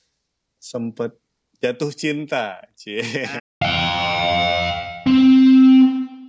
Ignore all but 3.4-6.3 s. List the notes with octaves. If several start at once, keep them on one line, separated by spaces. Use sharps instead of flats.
F5 G5
C4